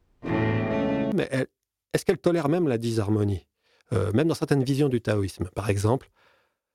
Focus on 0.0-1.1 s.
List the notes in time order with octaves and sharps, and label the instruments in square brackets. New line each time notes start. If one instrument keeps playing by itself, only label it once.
[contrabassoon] E1 [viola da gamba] E2 A2
[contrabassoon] C#2 [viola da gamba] A3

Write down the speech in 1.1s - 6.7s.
Mais est-ce qu'elles tolèrent même la disharmonie? Euh, Même dans certaines visions du taoïsme, par exemple.